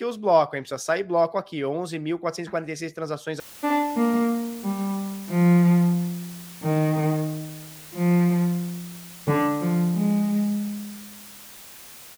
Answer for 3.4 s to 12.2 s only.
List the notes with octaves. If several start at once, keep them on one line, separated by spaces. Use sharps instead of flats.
D4
A#3
G3
F3
D#3
F3
D3
F3
G#3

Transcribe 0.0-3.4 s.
os blocos, hein? Precisa sair bloco aqui. 11.446 transações